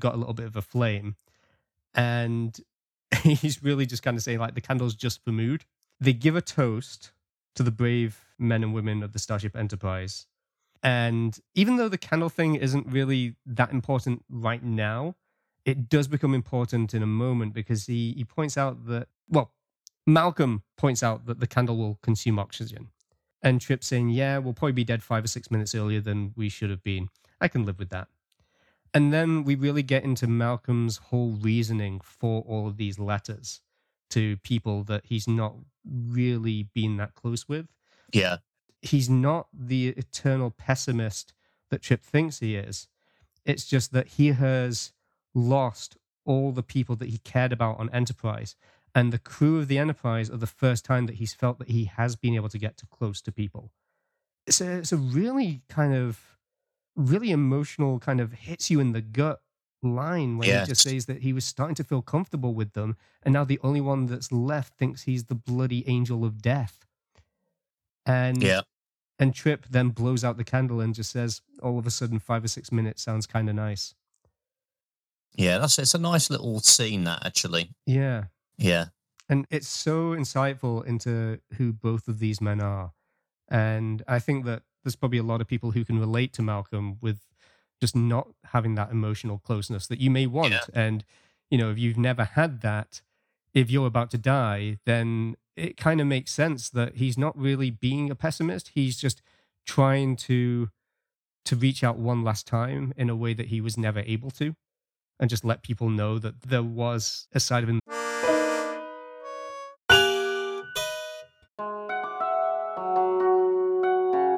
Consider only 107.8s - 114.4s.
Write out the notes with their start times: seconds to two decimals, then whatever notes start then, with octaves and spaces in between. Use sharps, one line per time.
107.89 A#3 D4
108.23 D#4 B4
109.23 C#5
109.90 A#3 G4 G#5 F#6 F7
110.76 B4 D#5
111.59 G#3
111.89 F#5
112.03 D6
112.20 E5
112.77 F#3
112.96 F#3
113.20 F#4
113.83 F#5
114.13 C#3